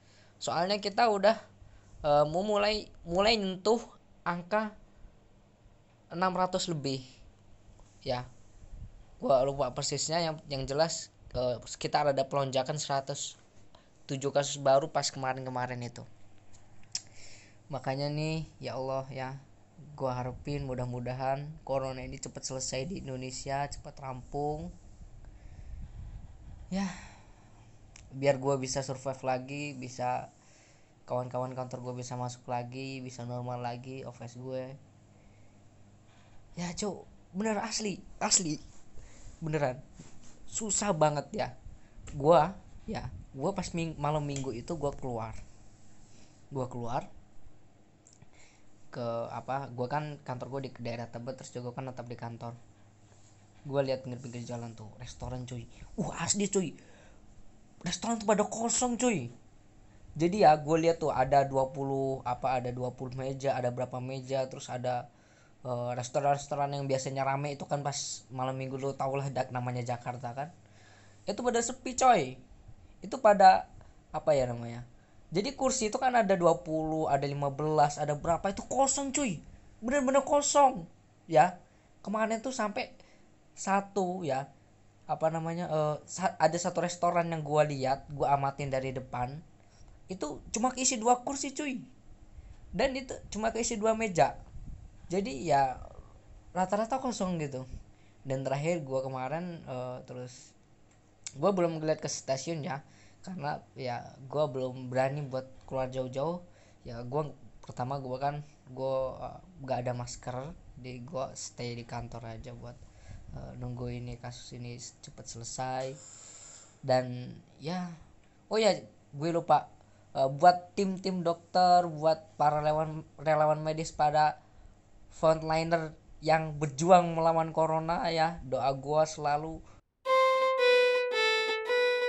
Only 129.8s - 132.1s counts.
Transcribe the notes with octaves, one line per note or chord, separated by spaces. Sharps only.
C5
B4
A4
B4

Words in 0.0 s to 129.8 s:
soalnya kita udah uh, mau mulai mulai nyentuh angka 600 lebih. Ya. Gua lupa persisnya yang yang jelas uh, sekitar ada pelonjakan 107 kasus baru pas kemarin-kemarin itu. Makanya nih ya Allah ya gua harapin mudah-mudahan corona ini cepat selesai di Indonesia cepat rampung. Ya biar gue bisa survive lagi bisa kawan-kawan kantor gue bisa masuk lagi bisa normal lagi office gue ya cok bener asli asli. Beneran. Susah banget ya. Gua ya gua pas ming malam minggu itu gua keluar. Gua keluar ke apa gua kan kantor gua di daerah Tebet terus juga kan tetap di kantor. Gua lihat pinggir-pinggir jalan tuh restoran cuy. Uh asli cuy. Restoran tuh pada kosong cuy. Jadi ya gue lihat tuh ada 20 apa ada 20 meja ada berapa meja terus ada Eh, restoran-restoran yang biasanya rame itu kan pas malam minggu lu tau lah namanya Jakarta kan. Itu pada sepi coy. Itu pada apa ya namanya? Jadi kursi itu kan ada 20 ada 15 ada berapa itu kosong cuy. Bener-bener kosong ya. Kemarin tuh sampai satu ya. Apa namanya uh, ada satu restoran yang gua lihat gua amatin dari depan. Itu cuma keisi dua kursi cuy. Dan itu cuma keisi dua meja jadi ya rata-rata kosong gitu. Dan terakhir gue kemarin uh, terus gue belum ngeliat ke stasiun ya karena ya gue belum berani buat keluar jauh-jauh. Ya gue pertama gue kan gue uh, gak ada masker di gue stay di kantor aja buat uh, nunggu ini kasus ini cepet selesai. Dan ya oh ya gue lupa uh, buat tim-tim dokter buat para relawan relawan medis pada frontliner yang berjuang melawan corona ya. Doa gue selalu